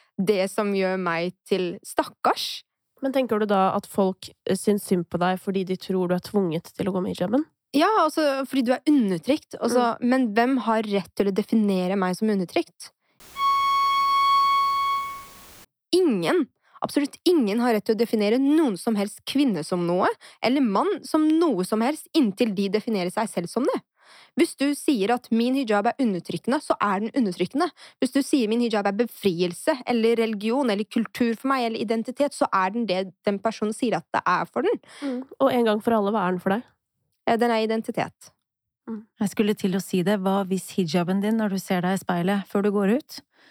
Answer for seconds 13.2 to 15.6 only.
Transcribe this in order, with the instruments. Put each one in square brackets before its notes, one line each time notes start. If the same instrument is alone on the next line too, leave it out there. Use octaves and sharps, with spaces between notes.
[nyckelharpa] C#6